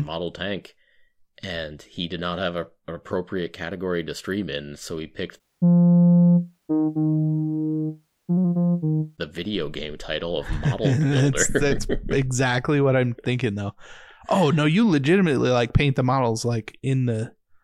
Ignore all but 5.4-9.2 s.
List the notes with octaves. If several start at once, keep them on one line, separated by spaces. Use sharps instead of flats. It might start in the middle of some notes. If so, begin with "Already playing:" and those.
F3
D#3
D#3
F3
F#3
F3
F3
D#3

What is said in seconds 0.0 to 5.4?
model tank, and he did not have a, an appropriate category to stream in, so he picked